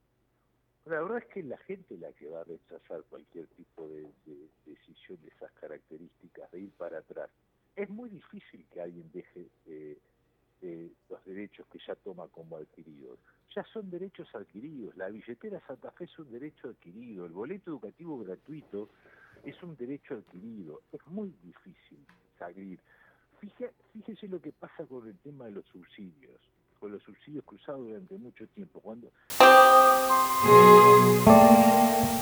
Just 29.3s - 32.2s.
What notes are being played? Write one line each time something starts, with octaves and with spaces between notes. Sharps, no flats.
C4 G4 D#6
C6
B2 F#3 G#4
A3 A#3 D5 G5